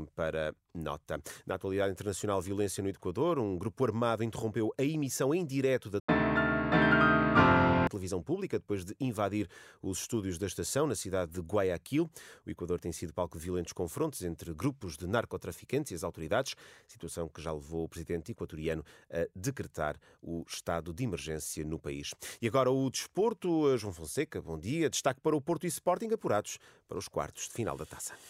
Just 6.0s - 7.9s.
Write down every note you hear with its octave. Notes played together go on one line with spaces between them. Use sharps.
D2 C3 D#3 A3 A6
F6 A6
D2 C3 D#3 A3 A6
G6
F6
D#6 G6
G1 F2 C3 F3 C4 D6 F6